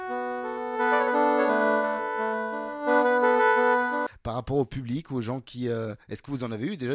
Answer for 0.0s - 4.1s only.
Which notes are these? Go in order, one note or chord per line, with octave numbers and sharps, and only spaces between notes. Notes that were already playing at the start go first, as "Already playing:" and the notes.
Already playing: F#4
B3
A4
B3 B4
D5
C#5
B4
D4 A4
C#5
A3 B4
A4
A3
D4
B3 B4
B4
A4 B4
B4
B3
D4